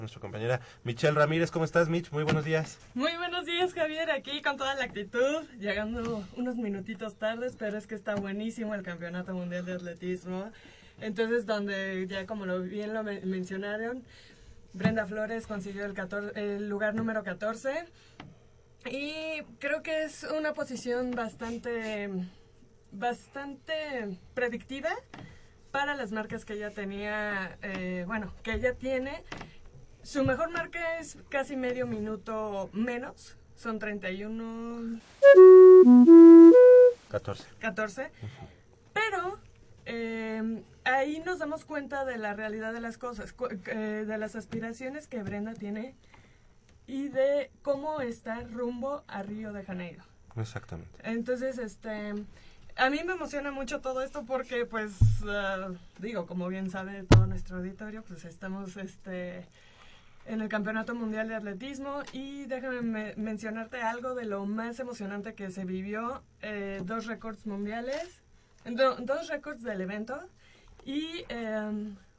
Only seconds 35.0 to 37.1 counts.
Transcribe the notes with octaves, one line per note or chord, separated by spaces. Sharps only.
C#5
F#4
B3
E4
B4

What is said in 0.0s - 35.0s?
nuestra compañera Michelle Ramírez. ¿Cómo estás, Mitch? Muy buenos días. Muy buenos días, Javier, aquí con toda la actitud, llegando unos minutitos tardes, pero es que está buenísimo el Campeonato Mundial de Atletismo. Entonces, donde ya como lo bien lo men- mencionaron, Brenda Flores consiguió el, 14 el lugar número 14 y creo que es una posición bastante bastante predictiva para las marcas que ella tenía, eh, bueno, que ella tiene. Su mejor marca es casi medio minuto menos, son 31